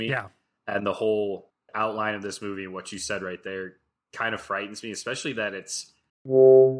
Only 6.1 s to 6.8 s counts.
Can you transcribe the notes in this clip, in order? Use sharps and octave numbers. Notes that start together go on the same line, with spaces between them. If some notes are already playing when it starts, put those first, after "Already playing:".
C3